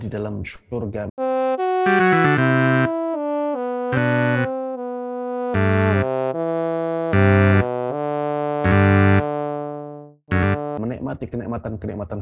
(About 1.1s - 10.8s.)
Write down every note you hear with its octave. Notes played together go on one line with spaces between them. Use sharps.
C4
F#4
G3
F#3
E3
D3
C3 E4
D4
B3
C3
B2 D4
C4
B3
G2 A3
C3
E3
G2 C3
B2
D3
F#2
G2
F#2 D3
G2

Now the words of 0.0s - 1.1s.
di dalam surga